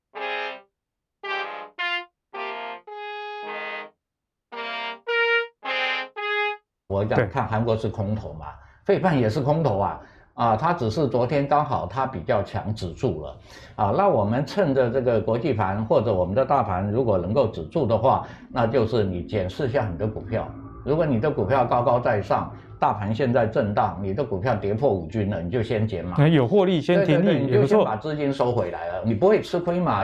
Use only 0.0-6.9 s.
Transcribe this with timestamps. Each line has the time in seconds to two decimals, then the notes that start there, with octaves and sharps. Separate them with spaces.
0.15 C3 G3 C4 G#4
1.24 G2 F3 G#3 G4
1.79 F4
2.34 C3 F3 A#3 G4
2.88 G#4
3.44 F2 D#3 G#3
4.53 C3 G3 A#3
5.08 A#4
5.63 D3 G#3 C4
6.17 G#4